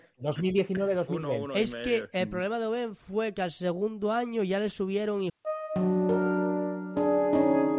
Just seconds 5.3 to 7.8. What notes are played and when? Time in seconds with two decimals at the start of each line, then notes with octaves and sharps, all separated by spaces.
5.45 D#5
5.76 F#3 D4
6.09 A#4
6.97 D4 G#4
7.33 C#4 D#4